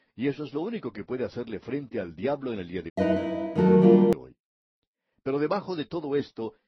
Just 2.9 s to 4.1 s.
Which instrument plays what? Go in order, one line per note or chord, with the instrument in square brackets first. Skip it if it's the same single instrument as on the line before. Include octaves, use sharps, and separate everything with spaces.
[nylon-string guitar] D#4 E4 B4 D#5 E5
E4
D#3 F#3 A3 F#4 A#4
G3 A#3 D4 F4